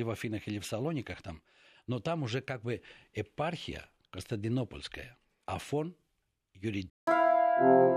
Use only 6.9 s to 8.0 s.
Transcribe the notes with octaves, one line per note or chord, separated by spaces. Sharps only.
E4 F5
C3 F3